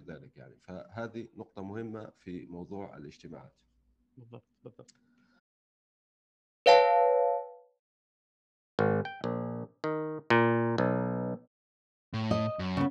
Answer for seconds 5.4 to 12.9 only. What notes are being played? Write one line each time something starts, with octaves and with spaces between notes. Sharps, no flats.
B4 C#5 F5 G5 A5
G#1
G5
A#1
D#3
A#2
B1
A2
D#5
F#2
C#3 B3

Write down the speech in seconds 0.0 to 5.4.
ذلك يعني. فهذه نقطة مهمة في موضوع الاجتماعات. بالضبط بالضبط.